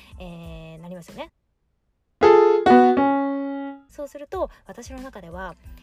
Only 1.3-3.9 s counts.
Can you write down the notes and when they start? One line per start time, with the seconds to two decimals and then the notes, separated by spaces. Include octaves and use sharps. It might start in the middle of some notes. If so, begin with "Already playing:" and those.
2.21 F4 G#4 A4
2.66 B3 F#4
2.97 C#4